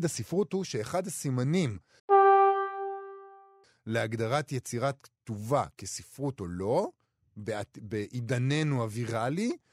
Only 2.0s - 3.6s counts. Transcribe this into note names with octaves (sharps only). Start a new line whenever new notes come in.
G4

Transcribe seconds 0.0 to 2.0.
הספרות הוא שאחד הסימנים